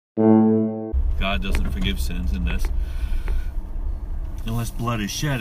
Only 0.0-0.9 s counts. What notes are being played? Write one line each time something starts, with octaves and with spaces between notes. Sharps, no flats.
A2